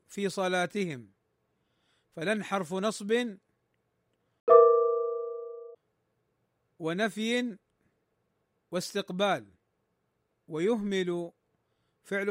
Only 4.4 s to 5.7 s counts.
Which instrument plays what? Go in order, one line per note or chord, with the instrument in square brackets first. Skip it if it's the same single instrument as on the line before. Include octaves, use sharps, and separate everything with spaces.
[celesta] A#4 B4 E5 D6